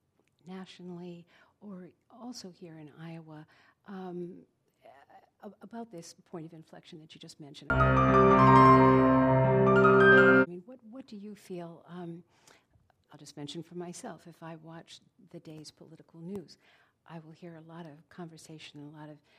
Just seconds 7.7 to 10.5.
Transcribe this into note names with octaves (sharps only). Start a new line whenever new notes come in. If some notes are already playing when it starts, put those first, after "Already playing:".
Already playing: C2 F6
D#6
C4
D6
G3
D6
C3 D6
C6
A#5
G3 C6
C6
C4
C3
C3
G3
G3 D6
F6
D#6
G3
G6
C4
F6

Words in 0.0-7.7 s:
nationally or also here in Iowa um, about this point of inflection that you just mentioned.